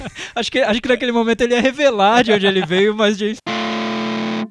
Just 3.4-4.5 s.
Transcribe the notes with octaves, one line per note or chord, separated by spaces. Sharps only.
A3 F4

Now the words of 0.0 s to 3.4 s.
Acho que, acho que naquele momento ele ia revelar de onde ele veio, mas James